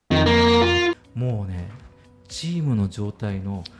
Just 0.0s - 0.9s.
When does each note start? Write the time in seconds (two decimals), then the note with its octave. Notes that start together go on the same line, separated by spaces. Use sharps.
0.11 F2 D#3
0.26 A#3
0.61 F4